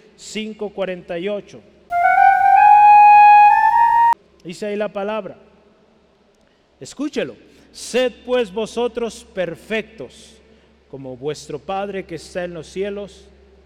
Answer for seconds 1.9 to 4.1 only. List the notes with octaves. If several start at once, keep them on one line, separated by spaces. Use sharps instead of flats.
F5
F#5
G5
F#5
G5
G#5
A5
A#5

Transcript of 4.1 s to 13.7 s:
Dice ahí la palabra. Escúchelo. Sed pues vosotros perfectos, como vuestro Padre que está en los cielos